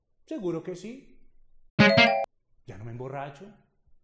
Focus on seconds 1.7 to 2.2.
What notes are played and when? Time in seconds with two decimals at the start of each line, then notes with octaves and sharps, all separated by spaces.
1.80 G#3 C#5
1.89 E5
1.97 A#3 F5
2.07 G5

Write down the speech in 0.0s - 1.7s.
Seguro que sí.